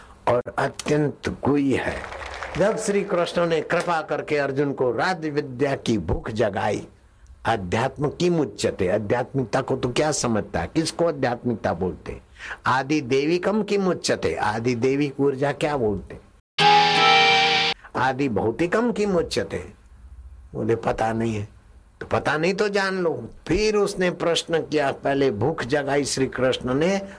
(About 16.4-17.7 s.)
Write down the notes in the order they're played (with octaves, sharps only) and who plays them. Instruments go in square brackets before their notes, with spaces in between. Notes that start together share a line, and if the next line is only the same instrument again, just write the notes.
[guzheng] E2 G#4 G5 [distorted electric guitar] E3 G3
[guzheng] E4 G#5 [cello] A#4 G5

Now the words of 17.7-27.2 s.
आदि भौतिकम की मुच्यते बोले, पता नहीं है। तो पता नहीं तो जान लो। फिर उसने प्रश्न किया, पहले भूख जगाई श्री कृष्ण ने